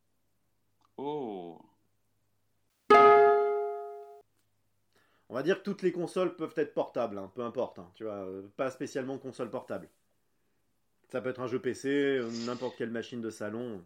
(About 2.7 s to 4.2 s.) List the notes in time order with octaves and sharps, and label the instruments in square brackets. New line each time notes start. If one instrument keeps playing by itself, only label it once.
[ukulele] G#4 F5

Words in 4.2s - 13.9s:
On va dire que toutes les consoles peuvent être portables, hein, peu importe, hein, tu vois, euh, pas spécialement console portable. Ça peut être un jeu PC, euh, n'importe quelle machine de salon.